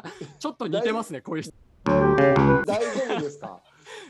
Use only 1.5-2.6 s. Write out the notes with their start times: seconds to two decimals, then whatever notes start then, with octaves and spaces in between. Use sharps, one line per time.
1.86 D2 F#3
2.01 G4
2.18 C#3
2.36 C#2
2.48 B4